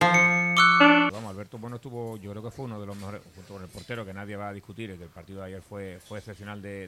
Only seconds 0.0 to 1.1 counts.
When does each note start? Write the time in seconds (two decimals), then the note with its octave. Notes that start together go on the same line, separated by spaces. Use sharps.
0.01 F3 C7
0.14 C#7
0.57 C#6 D6 E6 F#6 C#7 G7
0.80 D4